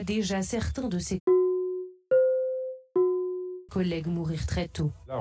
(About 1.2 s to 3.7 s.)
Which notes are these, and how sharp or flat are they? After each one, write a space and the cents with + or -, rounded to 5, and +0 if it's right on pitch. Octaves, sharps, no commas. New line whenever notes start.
F#4 -15
C5 -20
F#4 -25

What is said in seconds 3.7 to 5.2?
collègues mourir très tôt. Là,